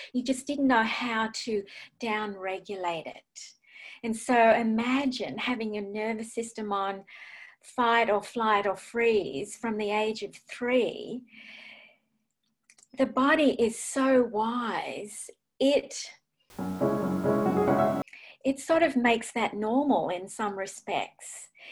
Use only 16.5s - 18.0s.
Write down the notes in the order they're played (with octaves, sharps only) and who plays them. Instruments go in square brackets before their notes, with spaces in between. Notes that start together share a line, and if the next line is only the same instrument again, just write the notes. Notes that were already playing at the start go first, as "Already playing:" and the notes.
[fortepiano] F#2
C#3 G#3 C#4 E4
F#2
C#3 G#3 C#4 E4
F#2 F#4
G#4
C#3 G#3 C#4 E4 F#5
E5